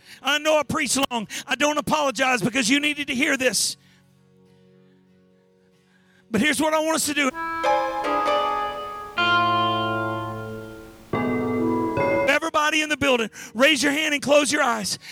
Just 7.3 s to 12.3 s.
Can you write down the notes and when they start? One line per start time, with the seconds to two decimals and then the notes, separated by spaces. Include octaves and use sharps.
7.34 E4
7.64 C5 D5 G#5
8.04 E3 F3 D4 G#4
8.26 B2 A4 D5
9.18 A2 F4
11.13 G#2 B2 B3 A4
11.58 E4
11.97 G2 B2 C#5 C7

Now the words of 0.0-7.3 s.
I know I preach long. I don't apologize because you needed to hear this. But here's what I want us to do.